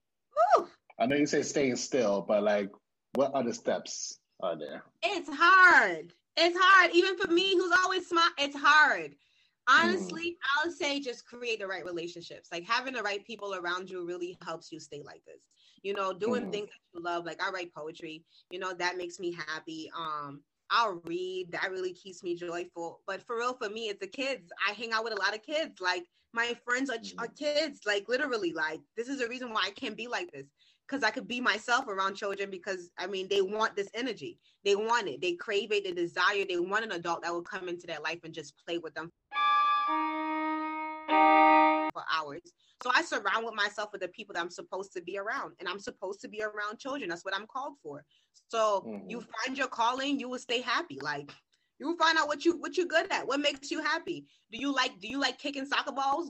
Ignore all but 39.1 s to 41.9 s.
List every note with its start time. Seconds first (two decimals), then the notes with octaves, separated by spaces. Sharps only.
39.32 G#5 D6
39.89 D#4
41.08 D#4 G4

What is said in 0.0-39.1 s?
Whew. I know you say staying still, but like what other steps are there? It's hard. It's hard. Even for me, who's always smart, it's hard. Honestly, I'll say just create the right relationships. Like having the right people around you really helps you stay like this. You know, doing Mhm. things that you love. Like I write poetry. You know, that makes me happy. Um, I'll read. That really keeps me joyful. But for real, for me, it's the kids. I hang out with a lot of kids. Like my friends are, are kids. Like literally, like this is the reason why I can't be like this. Because I could be myself around children because I mean they want this energy. They want it. They crave it. They desire. They want an adult that will come into their life and just play with them